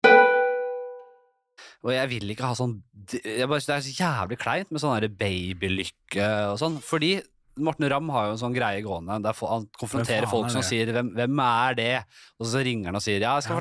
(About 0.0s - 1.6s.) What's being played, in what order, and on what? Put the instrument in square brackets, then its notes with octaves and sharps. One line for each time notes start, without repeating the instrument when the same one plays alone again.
[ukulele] B4 G5